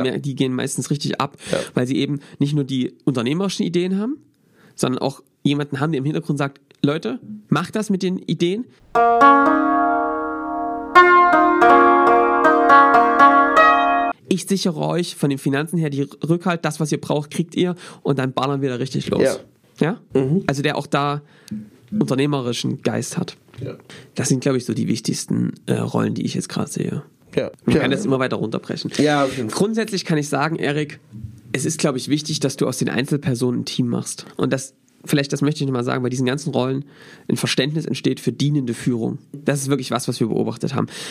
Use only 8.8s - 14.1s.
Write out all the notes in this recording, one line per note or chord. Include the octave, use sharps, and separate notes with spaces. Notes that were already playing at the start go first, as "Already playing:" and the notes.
A#3
C#4
D#4
F4
D#4
A#3
C#4
A#3
D#4
C#4
A#3
C#4
D#5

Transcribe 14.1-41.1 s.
Ich sichere euch von den Finanzen her die Rückhalt, das, was ihr braucht, kriegt ihr und dann ballern wir da richtig los. Ja. Ja? Also der auch da unternehmerischen Geist hat. Ja. Das sind, glaube ich, so die wichtigsten äh, Rollen, die ich jetzt gerade sehe. Ja. Man ja. kann das immer weiter runterbrechen. Ja. Grundsätzlich kann ich sagen, Erik, es ist, glaube ich, wichtig, dass du aus den Einzelpersonen ein Team machst. Und das, vielleicht, das möchte ich nochmal sagen, bei diesen ganzen Rollen ein Verständnis entsteht für dienende Führung. Das ist wirklich was, was wir beobachtet haben.